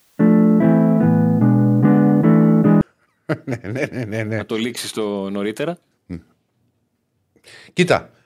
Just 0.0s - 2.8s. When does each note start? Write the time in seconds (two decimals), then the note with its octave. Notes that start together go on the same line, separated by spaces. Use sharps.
0.19 F3 A3 D4
0.60 E3 A3 C4 E4
1.00 A2 E3 B3
1.41 B2 G#3 B3 D4
1.83 D3 G#3 B3 D4
2.23 E3 A3 D4
2.64 E3 G#3 D4